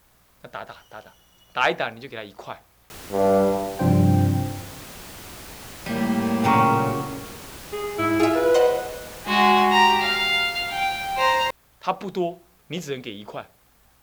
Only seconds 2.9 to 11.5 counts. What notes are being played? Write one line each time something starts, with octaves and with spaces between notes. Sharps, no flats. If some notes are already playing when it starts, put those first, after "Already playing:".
G2
G2 C3 F3 D4 C5 G5
A2 G3 A#3
A#2 C#3 F#3 G5 A#5 C#6
G#4
G#2 E4
F4 G#4 E5
B4
C5 D#5 F#5
G#3 F#4
G4 A#5
F5
G5
C5 A#5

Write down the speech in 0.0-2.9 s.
他打打打打，打一打你就给他一块，